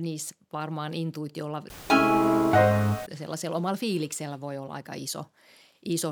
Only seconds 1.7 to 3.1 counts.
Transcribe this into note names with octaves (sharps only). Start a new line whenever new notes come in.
C3 G#3 A3 C#4 E4 G#5
G#2 C5 D#5 F#5